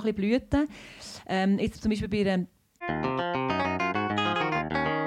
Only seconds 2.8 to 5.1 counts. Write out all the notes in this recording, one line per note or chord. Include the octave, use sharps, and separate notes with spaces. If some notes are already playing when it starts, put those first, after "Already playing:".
Already playing: F4
D#2
C3
F3
C3
F#2 D#4
C#4
F#2 D#4
F#2 F4
G#2 F#4
G#2
G#4
F3
G#4
D#3 F#4
F4
D#2
D#2 C#4
D#3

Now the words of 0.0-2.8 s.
ein bisschen blüten. Ähm, jetzt zum Beispiel bei einer